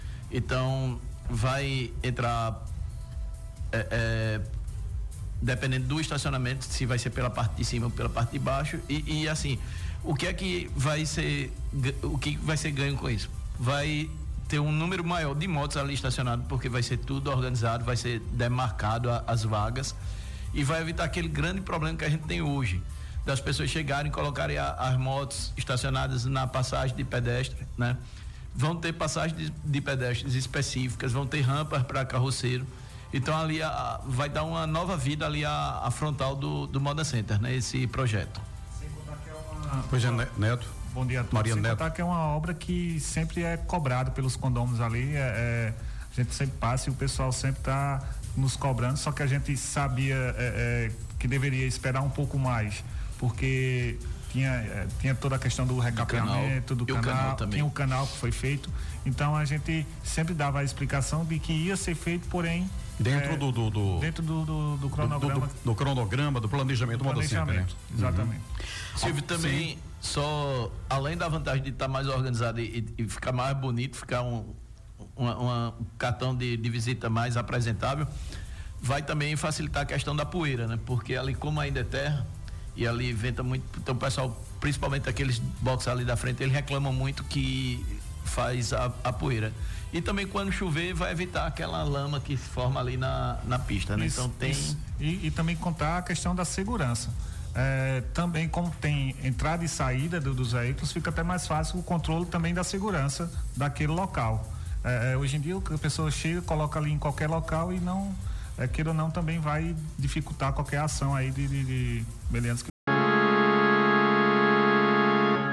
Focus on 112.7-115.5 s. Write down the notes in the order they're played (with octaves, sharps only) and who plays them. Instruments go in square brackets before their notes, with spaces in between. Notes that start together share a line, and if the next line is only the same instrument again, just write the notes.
[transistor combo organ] C#3 G#3 A3 C#4 F4 G#4